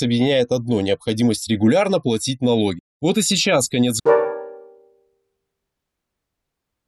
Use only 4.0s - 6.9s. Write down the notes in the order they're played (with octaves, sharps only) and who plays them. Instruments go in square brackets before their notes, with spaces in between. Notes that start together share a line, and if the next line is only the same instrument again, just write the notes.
[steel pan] G4 A#4 B4 C#5 D5 A5